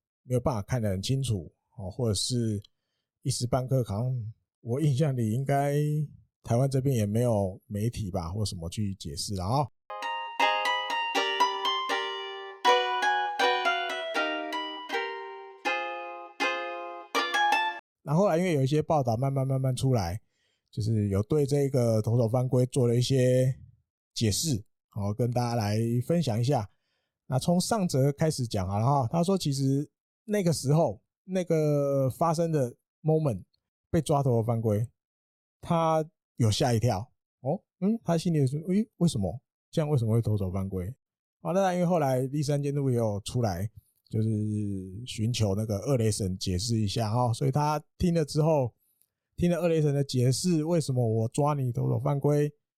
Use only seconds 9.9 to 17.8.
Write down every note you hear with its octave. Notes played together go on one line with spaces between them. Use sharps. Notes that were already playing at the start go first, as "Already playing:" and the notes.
Already playing: G#4 C5 D#5
A#5
G#4 C5 D#5 A#5
B5
A#5
G4 A#4 D5 A#5
B5
C6
G4 A#4 D5
F#4 B4 D5 B5
G#5
F#4 B4 D5 G5
F5
E5
D#4 G4 A#4 F5
B5
D#4 G4 A#4 C6
F4 G#4 C5
F4 G#4 C5
F4 A#4 D5 D6
G#5
A5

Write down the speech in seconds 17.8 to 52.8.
那后来因为有一些报道慢慢慢慢出来，就是有对这个投手犯规做了一些解释，好跟大家来分享一下。那从上则开始讲好了哈，他说其实 那个时候那个发生的 moment 被抓投的犯规。他有吓一跳哦，嗯，他心里说：“诶，为什么这样？为什么会投手犯规？”啊，那，因为后来第三监督也有出来，就是寻求那个二雷神解释一下哈，所以他听了之后，听了二雷神的解释，为什么我抓你投手犯规？